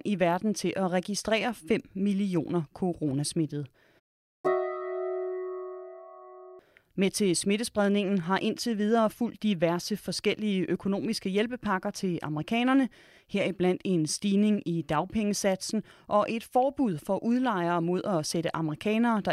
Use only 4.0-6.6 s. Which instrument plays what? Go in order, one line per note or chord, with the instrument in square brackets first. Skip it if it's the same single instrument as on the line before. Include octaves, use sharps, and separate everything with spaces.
[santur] F#4 D#5 E5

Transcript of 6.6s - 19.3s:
Med til smittespredningen har indtil videre fulgt diverse forskellige økonomiske hjælpepakker til amerikanerne, heriblandt en stigning i dagpengesatsen og et forbud for udlejere mod at sætte amerikanere, der